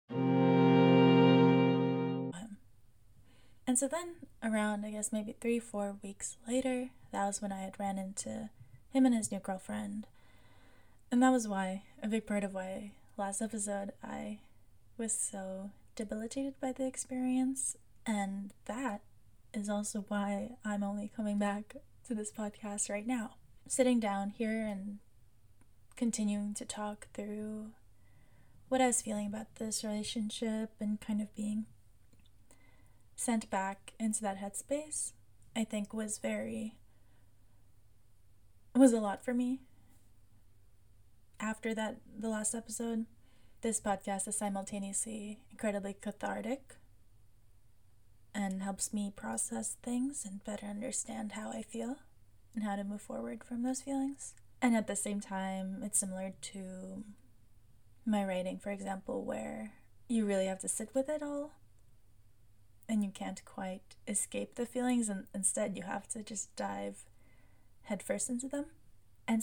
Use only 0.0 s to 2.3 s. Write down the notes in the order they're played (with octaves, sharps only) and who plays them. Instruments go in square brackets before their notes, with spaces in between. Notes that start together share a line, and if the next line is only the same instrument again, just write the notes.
[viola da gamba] C3 F3 A#4